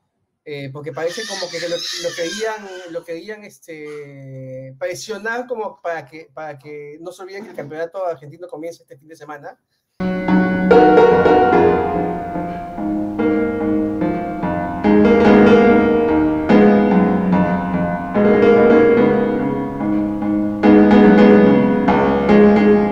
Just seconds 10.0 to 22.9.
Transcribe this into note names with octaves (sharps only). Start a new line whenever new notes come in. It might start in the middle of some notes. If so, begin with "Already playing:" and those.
Already playing: F#3
F#3
D#3 F#4 A#4
F#4 A#4
F2
F#4 A#4
F2 F4 G#4
F3
F3
G#2
G#2 A#3
G#2
F3
F2
D#2 G#3
A#3
A#3
D#2 G#3 B3
A#3
D#2
D#2
F3 G#3 B3
F#2
F2
F2
B2 G#3
A#3
G#3
A#3
B2
A#3 C#4
C#3 G#3 B3
C#3
G#2
G#2
D#2 G#3 B3
G#3 B3
F#3
G#3 B3
C#3
C#2
F3 G#3
G#3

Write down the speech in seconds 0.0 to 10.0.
eh, porque parece como que lo, lo querían, lo querían este, presionar como para que, para que no se olviden que el campeonato argentino comienza este fin de semana.